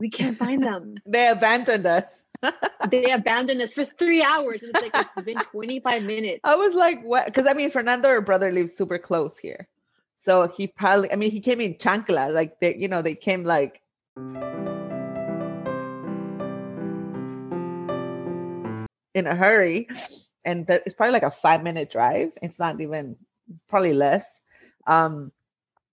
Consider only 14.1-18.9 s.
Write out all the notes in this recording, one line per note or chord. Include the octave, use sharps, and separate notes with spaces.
C3
E5
D5
E3 G3
D5
C3 E5
E5
E3 G3
D5
C3 C5
E3 G3
C3 D5
E3 G3
C3
F3
C3 D5
F3
A2